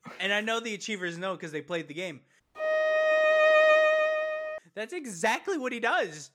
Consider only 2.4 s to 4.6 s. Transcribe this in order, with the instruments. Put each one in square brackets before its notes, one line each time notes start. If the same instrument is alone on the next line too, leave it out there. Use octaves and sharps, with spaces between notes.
[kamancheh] D#5